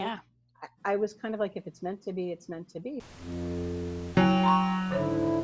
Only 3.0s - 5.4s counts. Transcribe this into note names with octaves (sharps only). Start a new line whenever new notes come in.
F2
F#3 E4 G5 G#5
A#5 C6 C#6
G#2 D3 D#3 E4 C5 C#5